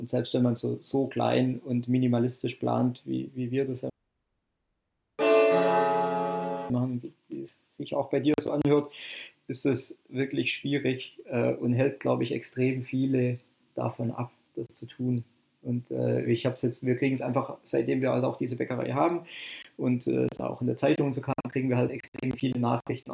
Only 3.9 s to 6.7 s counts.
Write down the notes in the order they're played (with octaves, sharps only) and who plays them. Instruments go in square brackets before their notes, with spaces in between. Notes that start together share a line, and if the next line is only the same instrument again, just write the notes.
[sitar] C#4 D4 F4 [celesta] A4 C#5 E5
[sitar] F2 C#3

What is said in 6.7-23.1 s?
machen, wie, wie es sich auch bei dir so anhört, ist es wirklich schwierig äh, und hält, glaube ich, extrem viele davon ab, das zu tun. Und äh, ich habe es jetzt, wir kriegen es einfach, seitdem wir halt auch diese Bäckerei haben und äh, da auch in der Zeitung so kam, kriegen wir halt extrem viele Nachrichten